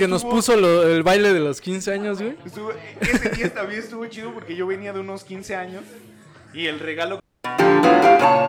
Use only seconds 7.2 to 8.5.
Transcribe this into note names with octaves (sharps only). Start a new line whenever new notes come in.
B2
A#2 D3 F3 G4
A2 F#3 B3 F4
A2 G4 F5
A#2 C#3 C#5 A5